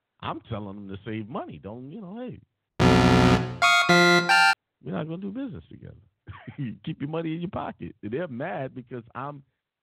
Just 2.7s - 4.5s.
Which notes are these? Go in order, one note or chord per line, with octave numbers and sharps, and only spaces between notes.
B1 F2 B2
F5 C#6 D#6
F3 F5 B6
G5 A5 F6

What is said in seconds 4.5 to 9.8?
we're not going to do business together. Keep your money in your pocket. They're mad because I'm